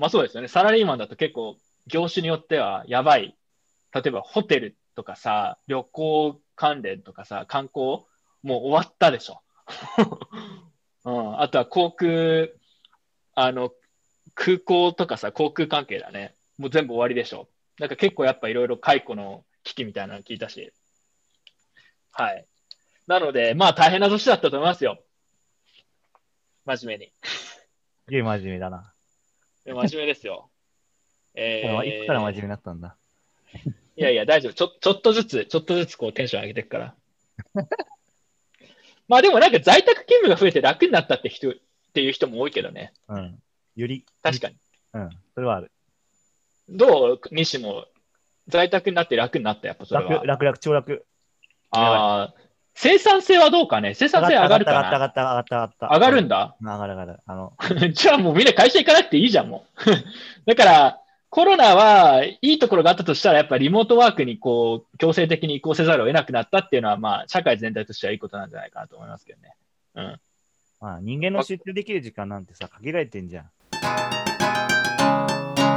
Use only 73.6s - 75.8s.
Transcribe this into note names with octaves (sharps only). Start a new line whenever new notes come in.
A5
B2 G#3 B3 E4 G#5
A5
A#5
A5
B2 G#3 B3 E4 G#5
G5
G5
G#5
C#3 E3 G#3 A5
A5
C#3 E3 G#3 A#5